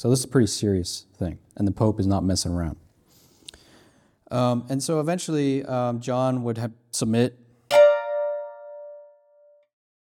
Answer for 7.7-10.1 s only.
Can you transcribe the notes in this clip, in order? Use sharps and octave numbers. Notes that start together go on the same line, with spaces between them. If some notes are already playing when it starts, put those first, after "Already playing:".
D5 F5 A5 A#5